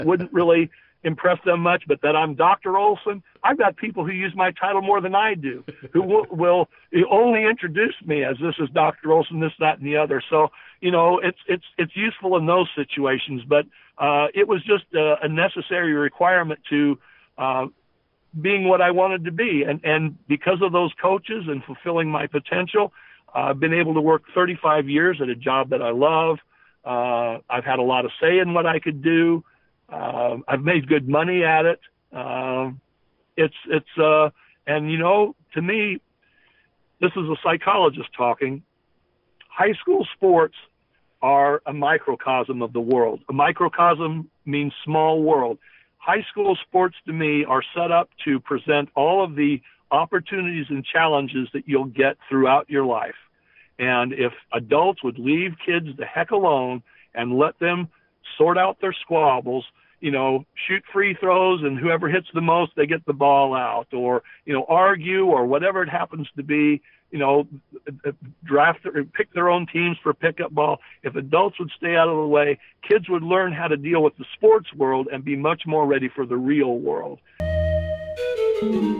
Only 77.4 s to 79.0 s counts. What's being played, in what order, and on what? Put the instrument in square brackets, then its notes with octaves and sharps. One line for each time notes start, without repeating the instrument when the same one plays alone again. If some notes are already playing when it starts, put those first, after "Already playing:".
Already playing: [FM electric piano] E2 E3 [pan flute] D#5
[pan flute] B4
A4
G#4
[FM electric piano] A3
[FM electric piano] G#3 [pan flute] F#4
[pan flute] D#4